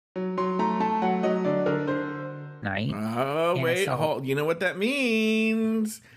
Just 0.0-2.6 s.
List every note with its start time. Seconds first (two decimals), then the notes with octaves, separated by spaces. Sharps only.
0.16 F#3
0.37 F#3 C6
0.59 A3 A#5
0.80 A3 A5
1.02 F#3 F#5
1.23 F#3 D#5
1.45 D3 D5
1.66 D3 A#4
1.87 D3 C5